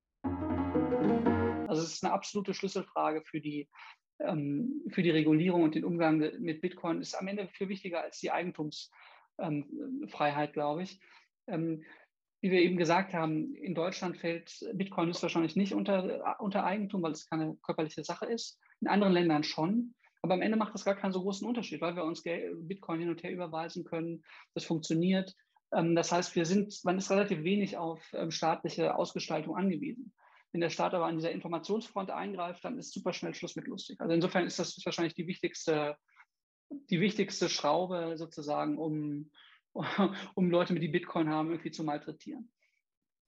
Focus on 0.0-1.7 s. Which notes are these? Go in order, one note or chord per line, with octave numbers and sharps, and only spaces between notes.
F2 C#4
D#4
F2
C#4
D#3 B3
B3
D#3 G#3
A#3
F#2 A#3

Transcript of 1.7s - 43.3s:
Also es ist eine absolute Schlüsselfrage für die, ähm, für die Regulierung und den Umgang mit Bitcoin. Ist am Ende viel wichtiger als die Eigentumsfreiheit, ähm, glaube ich. wie wir eben gesagt haben, in Deutschland fällt Bitcoin ist wahrscheinlich nicht unter, unter Eigentum, weil es keine körperliche Sache ist. In anderen Ländern schon. Aber am Ende macht das gar keinen so großen Unterschied, weil wir uns Bitcoin hin und her überweisen können. Das funktioniert. Ähm, das heißt, wir sind, man ist relativ wenig auf ähm, staatliche Ausgestaltung angewiesen. Wenn der Staat aber an dieser Informationsfront eingreift, dann ist super schnell Schluss mit lustig. Also insofern ist das wahrscheinlich die wichtigste, die wichtigste Schraube sozusagen, um, um Leute, die Bitcoin haben, irgendwie zu malträtieren.